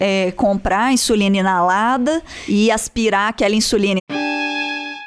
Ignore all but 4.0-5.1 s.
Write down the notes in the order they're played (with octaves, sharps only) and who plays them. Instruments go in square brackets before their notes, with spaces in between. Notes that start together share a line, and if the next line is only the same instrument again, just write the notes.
[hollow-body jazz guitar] D4 G4 [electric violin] G#5 A5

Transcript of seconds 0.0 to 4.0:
É, comprar insulina inalada e aspirar aquela insulina.